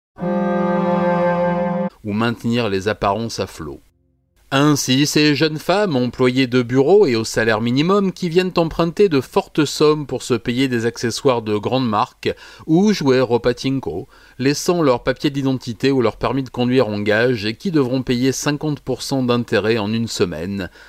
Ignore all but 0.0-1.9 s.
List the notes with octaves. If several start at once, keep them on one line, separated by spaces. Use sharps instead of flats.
F3 G3